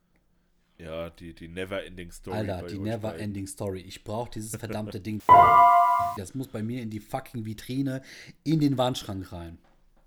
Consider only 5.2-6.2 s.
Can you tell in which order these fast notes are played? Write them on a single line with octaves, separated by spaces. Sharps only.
B5 F5 C6 D6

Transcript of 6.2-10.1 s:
Das muss bei mir in die fucking Vitrine, in den Wandschrank rein.